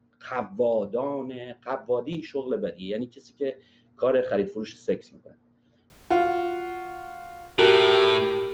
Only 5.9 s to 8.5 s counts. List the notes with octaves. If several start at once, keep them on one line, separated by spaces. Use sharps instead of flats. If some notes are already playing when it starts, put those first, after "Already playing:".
F4 F#4
A2 F#4 G4 A#4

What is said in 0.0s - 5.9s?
قوادان قوادی شغل بدی یعنی کسی که کار خرید فروش سکس می‌کنه.